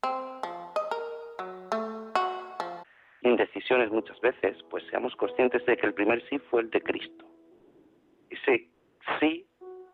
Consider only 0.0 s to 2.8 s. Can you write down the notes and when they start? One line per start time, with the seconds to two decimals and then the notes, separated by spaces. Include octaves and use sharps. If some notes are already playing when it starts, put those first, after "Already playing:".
0.03 C4
0.43 F3
0.76 D#5
0.91 A#4
1.39 F#3
1.72 A3
2.15 F#4
2.60 F3